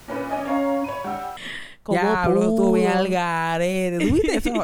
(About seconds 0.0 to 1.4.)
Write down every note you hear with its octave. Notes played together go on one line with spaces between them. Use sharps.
A#2 C#4 B4
C#4 D5 D#5 G#5
C#4 C#5 F5 A#5
C#5 B5 D#7
G3 F#5 E6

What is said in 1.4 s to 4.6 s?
¿Cómo Diablo, tuve al garete. ¿Tú viste eso?